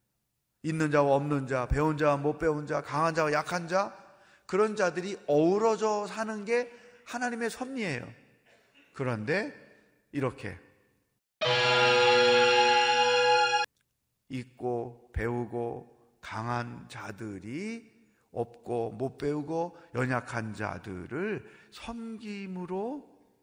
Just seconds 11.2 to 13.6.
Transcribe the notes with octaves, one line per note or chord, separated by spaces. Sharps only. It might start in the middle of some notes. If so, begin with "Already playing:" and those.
B4 D#5 G#5 F6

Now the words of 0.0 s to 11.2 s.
있는 자와 없는 자, 배운 자와 못 배운 자, 강한 자와 약한 자 그런 자들이 어우러져 사는 게 하나님의 섭리예요. 그런데 이렇게